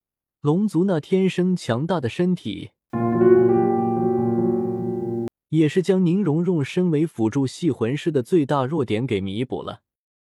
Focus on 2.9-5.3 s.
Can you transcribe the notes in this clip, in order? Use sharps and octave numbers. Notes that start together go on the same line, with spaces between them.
A#2 F4
F#3 F4
F#4
A#2
G4
F#3
A#2
F#3
A#2
F#3
A#2
F#3
A#2